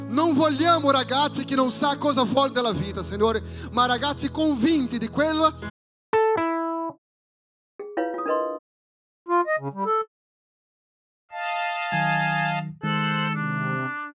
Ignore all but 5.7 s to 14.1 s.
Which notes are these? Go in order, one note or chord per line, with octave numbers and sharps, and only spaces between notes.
A4
E4
G#4
E4 F4 B4 C#5 F5
F4 D#6
D4 A#4 B4 D#5 C6
F4
D#5
C#3
G3
A4
D#5 F5 A5
D#3 F#3 G#5
D#3 G#3 A4 C5 F#6
C3 D4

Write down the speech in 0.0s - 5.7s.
Non vogliamo ragazzi che non sa cosa vuole della vita, Signore, ma ragazzi convinti di quello